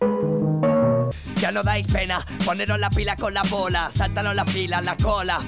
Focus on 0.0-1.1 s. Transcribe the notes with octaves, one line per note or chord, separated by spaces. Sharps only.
G#3 B4
D#3
D#3
A#3 C#5
B2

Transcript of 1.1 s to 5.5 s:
Ya no dais pena, poneros la pila con la bola, sáltanos la fila, la cola,